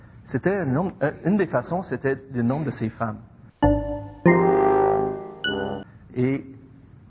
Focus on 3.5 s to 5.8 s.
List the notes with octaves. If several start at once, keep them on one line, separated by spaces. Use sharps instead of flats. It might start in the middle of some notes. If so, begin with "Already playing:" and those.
G#1 D4
G#1 F3 G4 A#5 C6
C#2 G2 F#6